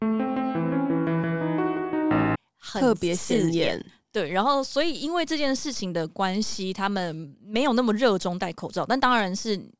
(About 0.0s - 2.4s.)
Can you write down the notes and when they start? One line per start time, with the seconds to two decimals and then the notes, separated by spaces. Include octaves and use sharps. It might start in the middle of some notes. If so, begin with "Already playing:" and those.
0.02 A3
0.19 C4
0.36 C4
0.55 E3
0.72 C#4
0.90 E3
1.07 E3
1.24 E3
1.41 D#4
1.58 F#4
1.77 F#4
1.93 D#4
2.11 A1